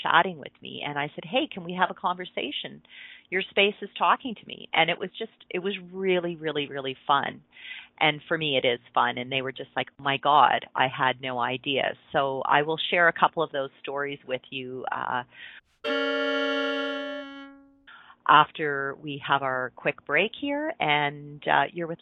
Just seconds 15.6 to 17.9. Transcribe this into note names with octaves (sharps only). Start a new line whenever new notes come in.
C#4 A#4 D5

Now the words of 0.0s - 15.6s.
chatting with me and I said, "Hey, can we have a conversation? Your space is talking to me." And it was just it was really really really fun. And for me it is fun and they were just like, "Oh my god, I had no idea." So I will share a couple of those stories with you uh